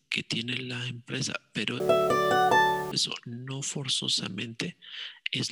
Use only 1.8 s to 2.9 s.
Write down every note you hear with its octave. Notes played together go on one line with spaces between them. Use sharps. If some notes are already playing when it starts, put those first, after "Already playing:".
Already playing: D2 D3 F#3
E5
D5
F#5
A5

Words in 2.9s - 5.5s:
eso no forzosamente es